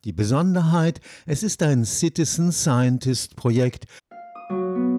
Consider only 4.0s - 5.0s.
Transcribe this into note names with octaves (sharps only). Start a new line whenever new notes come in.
F5
D#6
F#3
B3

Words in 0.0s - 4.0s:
Die Besonderheit, es ist ein Citizen Scientist Projekt,